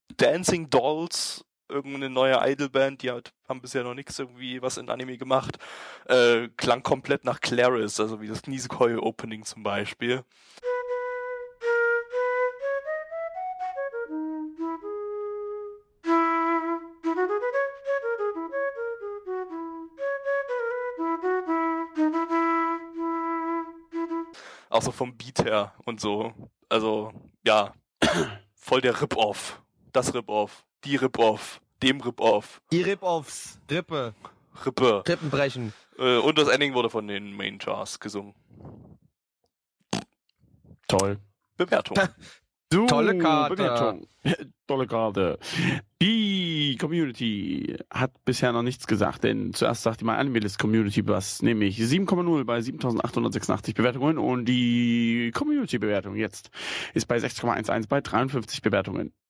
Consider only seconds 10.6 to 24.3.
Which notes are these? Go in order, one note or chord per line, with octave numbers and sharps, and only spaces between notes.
B4
B4
A#4
B4
C#5
D#5
E5
F#5
F#5
C#5
A#4
D#4
E4
G#4
E4
E4
F#4
G#4
B4
C#5
C#5
A#4
G#4
E4
C#5
A#4
G#4
F#4
E4
C#5
C#5
B4
A#4
B4
E4
F#4
E4
D#4
E4
E4
E4
E4
E4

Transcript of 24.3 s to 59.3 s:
Auch so vom Beat her und so. Also, ja, voll der Rip-Off. Das Rip-Off. Die Rip-Off. Dem Rip-Off. Die Rip-Offs. Rippe. Rippe. Rippen brechen. Äh, und das Ending wurde von den Main Jars gesungen. Toll. Bewertung. Du, Tolle Karte. Bewertung. Tolle Karte. Die Community hat bisher noch nichts gesagt, denn zuerst sagt die My Anime List Community was, nämlich 7,0 bei 7886 Bewertungen und die Community Bewertung jetzt ist bei 6,11 bei 53 Bewertungen.